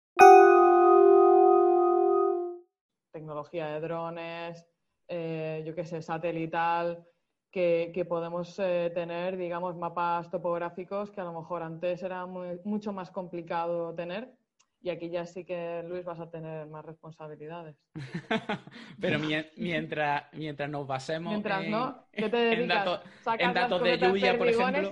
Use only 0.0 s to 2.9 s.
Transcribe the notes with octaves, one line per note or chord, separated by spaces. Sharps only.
F4 G4 F#5 D#6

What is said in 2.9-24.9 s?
tecnología de drones, eh, yo qué sé, satelital, que, que podemos eh, tener, digamos, mapas topográficos que a lo mejor antes era mucho más complicado tener y aquí ya sí que, Luis, vas a tener más responsabilidades. Pero mientras, mientras nos basemos mientras, en, ¿no? ¿Qué te dedicas? en, datos de lluvia, por ejemplo...